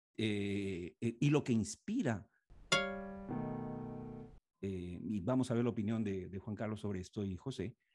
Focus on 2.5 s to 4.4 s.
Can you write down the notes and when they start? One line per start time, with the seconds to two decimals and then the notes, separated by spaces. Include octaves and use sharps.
2.72 G3 C#5 F5
3.28 B2 D#3 A3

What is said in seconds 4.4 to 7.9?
eh, y vamos a ver la opinión de, Juan Carlos sobre esto y José,